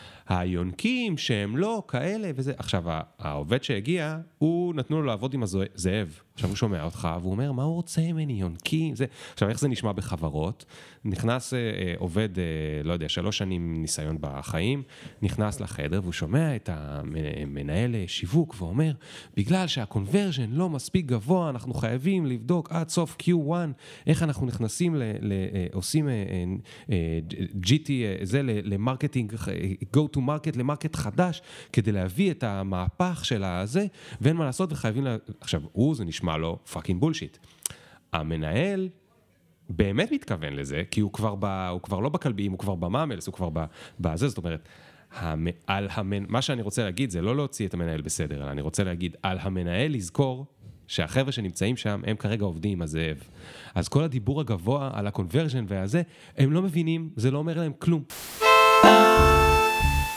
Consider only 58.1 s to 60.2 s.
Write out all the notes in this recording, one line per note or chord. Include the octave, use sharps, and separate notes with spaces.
A4 C5 E5
G#3 A3 C4 F4 A5
F1 C#2
D#1 C#2